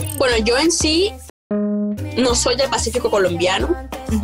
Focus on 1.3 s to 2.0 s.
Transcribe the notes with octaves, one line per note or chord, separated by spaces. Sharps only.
G#3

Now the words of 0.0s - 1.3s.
Bueno, yo en sí